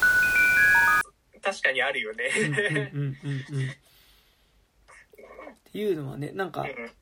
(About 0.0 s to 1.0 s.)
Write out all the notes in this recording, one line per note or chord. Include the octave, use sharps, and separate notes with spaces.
F#6
D#7
D7
G#6
A#5
D#6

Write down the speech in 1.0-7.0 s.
確かにあるよね。うんうんうんうんうん。っていうのはね、なんか、